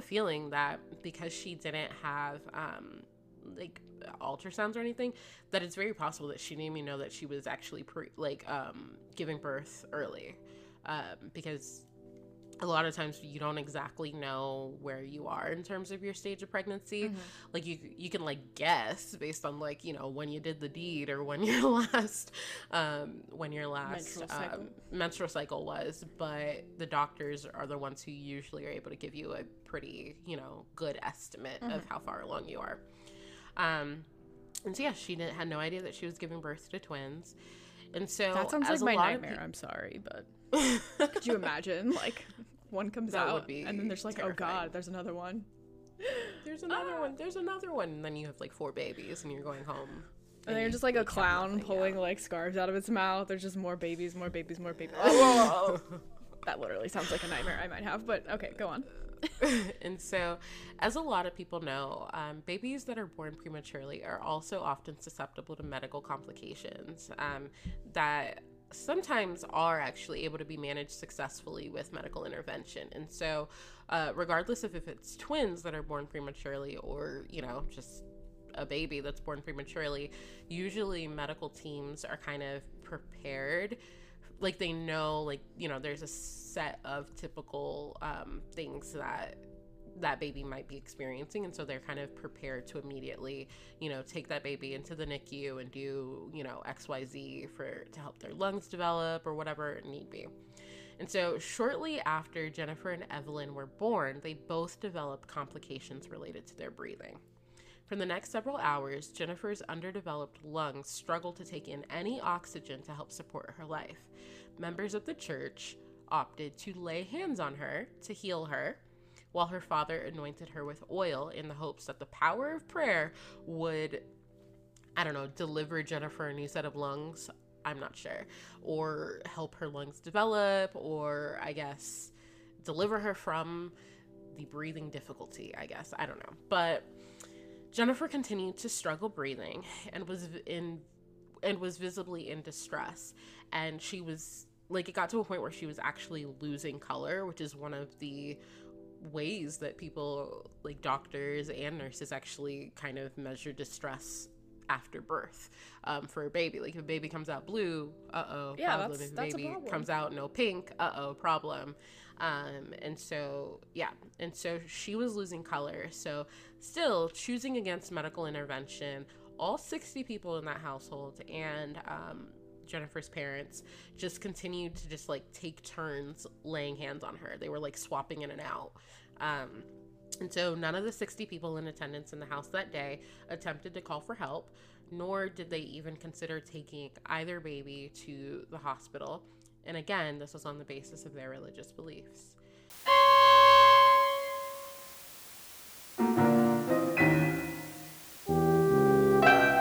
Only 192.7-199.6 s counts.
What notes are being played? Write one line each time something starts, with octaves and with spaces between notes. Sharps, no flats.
C#5 C6
A3 A#3 F4 F#4
A#2 D3 A#3 D4 A#4
E3 C4 F4 D#5
A1 D#2 D#3 C#4 B6 D#7
E2 G4
C#2
B2 E5 G5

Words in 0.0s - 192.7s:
feeling that because she didn't have um, like ultrasounds or anything that it's very possible that she didn't even know that she was actually pre like um giving birth early. Um because a lot of times you don't exactly know where you are in terms of your stage of pregnancy. Mm-hmm. like you you can like guess based on like you know when you did the deed or when your last um when your last menstrual cycle, um, menstrual cycle was. But the doctors are the ones who usually are able to give you a pretty you know good estimate mm-hmm. of how far along you are um and so yeah she didn't, had no idea that she was giving birth to twins and so that sounds like my nightmare. Pe- I'm sorry, but could you imagine like one comes that out and then there's like, terrifying. oh god, there's another one. There's another ah. one. There's another one. And then you have like four babies, and you're going home. And, and then you're just like a clown pulling out. like scarves out of its mouth. There's just more babies, more babies, more babies. Oh, that literally sounds like a nightmare I might have. But okay, go on. and so, as a lot of people know, um, babies that are born prematurely are also often susceptible to medical complications um, that sometimes are actually able to be managed successfully with medical intervention. And so, uh, regardless of if it's twins that are born prematurely or, you know, just a baby that's born prematurely, usually medical teams are kind of prepared like they know like you know there's a set of typical um, things that that baby might be experiencing and so they're kind of prepared to immediately you know take that baby into the NICU and do you know XYZ for to help their lungs develop or whatever it need be. And so shortly after Jennifer and Evelyn were born, they both developed complications related to their breathing. For the next several hours, Jennifer's underdeveloped lungs struggled to take in any oxygen to help support her life. Members of the church opted to lay hands on her to heal her, while her father anointed her with oil in the hopes that the power of prayer would, I don't know, deliver Jennifer a new set of lungs. I'm not sure. Or help her lungs develop, or I guess deliver her from the breathing difficulty, I guess. I don't know. But Jennifer continued to struggle breathing and was in and was visibly in distress. And she was like it got to a point where she was actually losing color, which is one of the ways that people like doctors and nurses actually kind of measure distress after birth um, for a baby. Like if a baby comes out blue, uh oh, yeah, problem. That's, if a baby comes out no pink, uh oh, problem. Um, and so yeah, and so she was losing color. So still choosing against medical intervention. All 60 people in that household and um, Jennifer's parents just continued to just like take turns laying hands on her. They were like swapping in and out. Um, and so none of the 60 people in attendance in the house that day attempted to call for help, nor did they even consider taking either baby to the hospital. And again, this was on the basis of their religious beliefs.